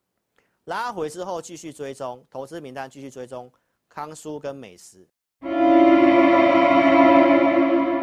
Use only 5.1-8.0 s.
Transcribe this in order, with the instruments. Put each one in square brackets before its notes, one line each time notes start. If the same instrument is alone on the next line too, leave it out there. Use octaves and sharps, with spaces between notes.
[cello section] C#4 D4 E4 F4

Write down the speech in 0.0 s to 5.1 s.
拉回之后继续追踪，投资名单继续追踪康叔跟美食。